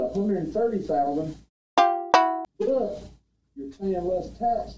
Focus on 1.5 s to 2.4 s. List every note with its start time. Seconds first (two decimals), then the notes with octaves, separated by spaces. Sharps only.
1.78 F4 G4
2.14 E4 F#4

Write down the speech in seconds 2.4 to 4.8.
but you're paying less tax